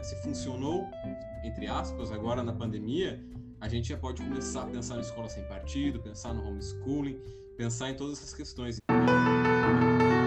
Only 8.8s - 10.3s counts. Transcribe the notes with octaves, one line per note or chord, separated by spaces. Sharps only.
E2 B2 F#3 A4
B4
A4
A4
F#1 E2 B2 A4
A4
A4
F#4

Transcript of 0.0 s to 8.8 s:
Se funcionou, entre aspas, agora na pandemia, a gente já pode começar a pensar na escola sem partido, pensar no homeschooling, pensar em todas essas questões.